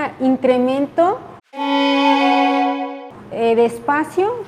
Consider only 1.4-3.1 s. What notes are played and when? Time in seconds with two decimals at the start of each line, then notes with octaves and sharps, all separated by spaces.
1.58 C#4 B4 A5
2.20 F#5